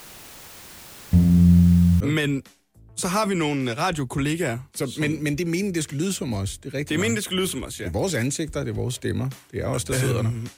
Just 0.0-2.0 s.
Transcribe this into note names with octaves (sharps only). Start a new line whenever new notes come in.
F2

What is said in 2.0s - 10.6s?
vel? Men så har vi nogle radiokollegaer. Så, men, men det er meningen, det skal lyde som os. Det er rigtigt. Det er meningen, det skal lyde som os, ja. Det er vores ansigter, det er vores stemmer. Det er os, der sidder der.